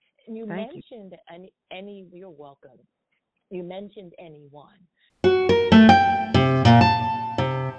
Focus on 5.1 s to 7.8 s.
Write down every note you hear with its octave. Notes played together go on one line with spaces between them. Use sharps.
F#4
A#4
A3
G5
C3
A#2
A5
C3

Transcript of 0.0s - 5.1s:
And you Thank you. mentioned any, any. You're welcome. You mentioned anyone.